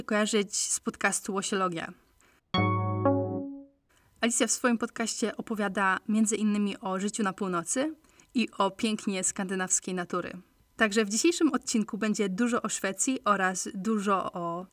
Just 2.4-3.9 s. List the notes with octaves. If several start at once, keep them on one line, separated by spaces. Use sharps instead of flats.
G#2 F#3 C#6
C#4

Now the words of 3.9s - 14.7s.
Alicja w swoim podcaście opowiada między innymi o życiu na północy i o pięknie skandynawskiej natury. Także w dzisiejszym odcinku będzie dużo o Szwecji oraz dużo o